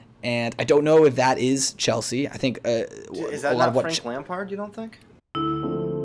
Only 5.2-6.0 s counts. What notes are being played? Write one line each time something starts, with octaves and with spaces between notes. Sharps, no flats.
D2 E4
D3 F3 A3 C4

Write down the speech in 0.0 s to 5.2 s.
and I don't know if that is Chelsea. I think uh, is that not Frank Ch- Lampard? You don't think?